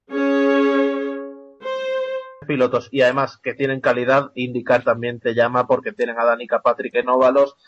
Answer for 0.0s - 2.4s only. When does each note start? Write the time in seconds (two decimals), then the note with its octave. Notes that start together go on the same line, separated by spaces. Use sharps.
0.12 C#4 G#4 C#5
1.63 C5